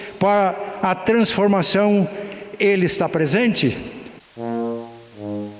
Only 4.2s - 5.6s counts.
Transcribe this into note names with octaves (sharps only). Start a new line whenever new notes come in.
A#2
G#2